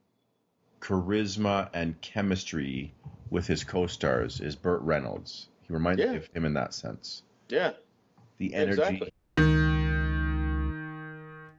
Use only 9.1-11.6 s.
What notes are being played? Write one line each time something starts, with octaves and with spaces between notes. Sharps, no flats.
C#2 D#3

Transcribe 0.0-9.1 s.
charisma and chemistry with his co-stars is Burt Reynolds. He reminds Yeah. me of him in that sense. Yeah, The energy Exactly.